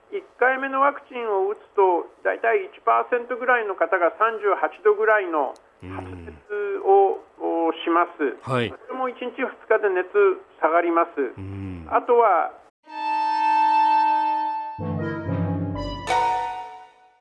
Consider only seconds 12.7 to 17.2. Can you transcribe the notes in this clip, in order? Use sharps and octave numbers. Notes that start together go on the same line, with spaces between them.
D#4 A5
G2 D3 E3 A3
E4 A#4 D#5
G2 C3 E3 F3 C#4
G1 D5 B5 B6
A4 B4 F#5 A#5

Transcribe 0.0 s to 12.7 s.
1回目のワクチンを打つと大体1%ぐらいの方が38度ぐらいの発熱 を します、はい、それも1日、2日で熱 下がります。あとは